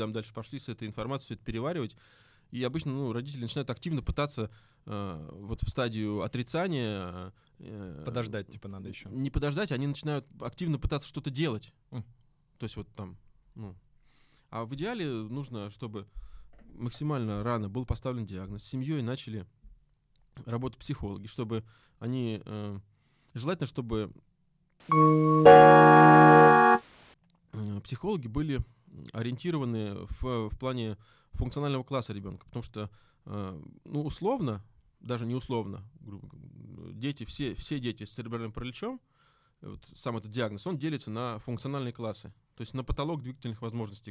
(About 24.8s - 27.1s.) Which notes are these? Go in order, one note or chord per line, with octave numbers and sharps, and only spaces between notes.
D#3 C#6
A#3 F#4 A#4 C#5 F#5 G#5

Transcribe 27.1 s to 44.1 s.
психологи были ориентированы в, в плане функционального класса ребенка, потому что, э, ну, условно, даже не условно, дети, все, все дети с церебральным параличом, вот сам этот диагноз, он делится на функциональные классы, то есть на потолок двигательных возможностей,